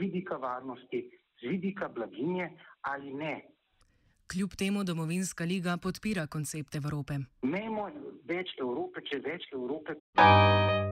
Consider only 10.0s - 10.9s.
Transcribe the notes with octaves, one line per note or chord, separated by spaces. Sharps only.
G2 B3 D#4 D#5 G#5 D6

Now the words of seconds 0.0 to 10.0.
vidika varnosti, z vidika blaginje ali ne. Kljub temu domovinska liga podpira koncept Evrope. Memo več Evrope, če več Evrope